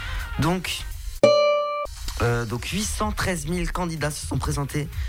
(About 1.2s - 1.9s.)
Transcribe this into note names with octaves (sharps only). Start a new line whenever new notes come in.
D5